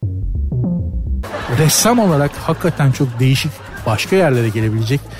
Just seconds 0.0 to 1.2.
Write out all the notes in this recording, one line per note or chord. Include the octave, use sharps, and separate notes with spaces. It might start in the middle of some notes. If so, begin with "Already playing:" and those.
F#2
F1
C#2
B2
F3
E2
A1
C2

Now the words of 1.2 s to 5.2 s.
Ressam olarak hakikaten çok değişik başka yerlere gelebilecek